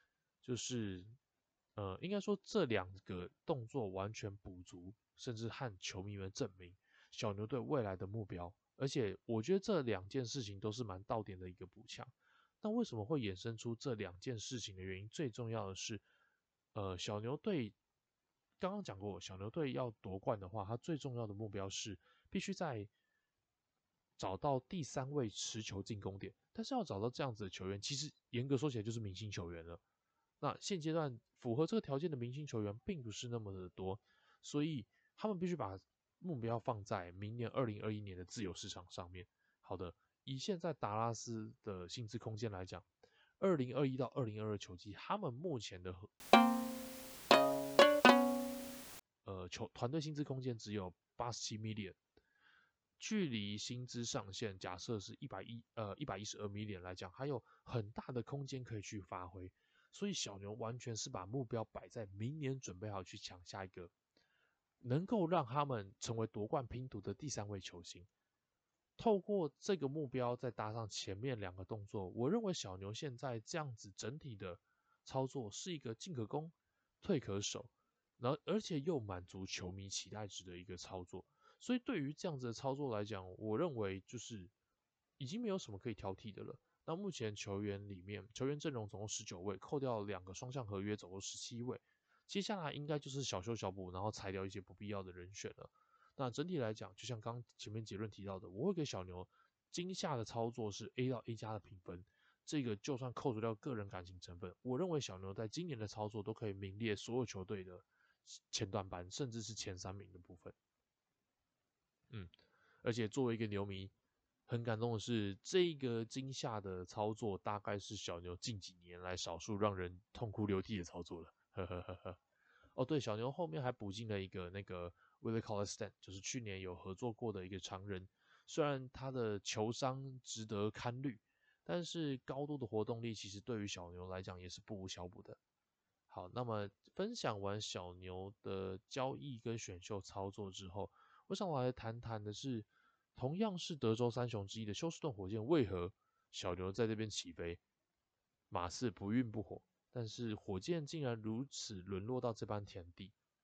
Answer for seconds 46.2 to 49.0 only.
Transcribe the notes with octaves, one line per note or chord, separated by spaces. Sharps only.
A#3 C4 G5
C#3 D#5
D4 C#5
B3 C#4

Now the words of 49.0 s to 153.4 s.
呃球团队薪资空间只有八十七 million。距离薪资上限假设是一百一呃一百一十二 million 来讲，还有很大的空间可以去发挥，所以小牛完全是把目标摆在明年，准备好去抢下一个能够让他们成为夺冠拼图的第三位球星。透过这个目标，再搭上前面两个动作，我认为小牛现在这样子整体的操作是一个进可攻、退可守，然后而且又满足球迷期待值的一个操作。所以对于这样子的操作来讲，我认为就是已经没有什么可以挑剔的了。那目前球员里面，球员阵容总共十九位，扣掉两个双向合约，总共十七位。接下来应该就是小修小补，然后裁掉一些不必要的人选了。那整体来讲，就像刚前面结论提到的，我会给小牛 今夏的操作是 A 到 A 加的评分。这个就算扣除掉个人感情成分，我认为小牛在今年的操作都可以名列所有球队的前段班，甚至是前三名的部分。嗯，而且作为一个牛迷，很感动的是，这个惊吓的操作大概是小牛近几年来少数让人痛哭流涕的操作了。呵呵呵呵。哦，对，小牛后面还补进了一个那个 Willie c o l l s t a n 就是去年有合作过的一个常人。虽然他的球商值得堪虑，但是高度的活动力其实对于小牛来讲也是不无小补的。好，那么分享完小牛的交易跟选秀操作之后。我想来谈谈的是，同样是德州三雄之一的休斯顿火箭，为何小牛在这边起飞，马刺不孕不火，但是火箭竟然如此沦落到这般田地。